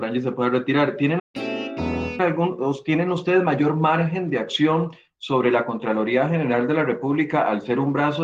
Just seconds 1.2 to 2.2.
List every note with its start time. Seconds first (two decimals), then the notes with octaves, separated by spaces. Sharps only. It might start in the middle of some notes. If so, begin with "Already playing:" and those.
1.36 B2 A3 C4 C#4 E4 G4
1.78 E1 B1 B3